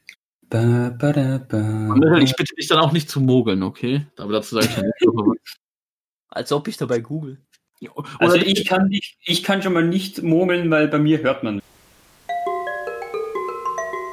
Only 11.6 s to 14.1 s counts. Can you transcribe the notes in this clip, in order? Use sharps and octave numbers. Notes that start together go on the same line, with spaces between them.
F5
F#4
D5
A#4
G5
A4
F#4
A#4
C6
E5
F#4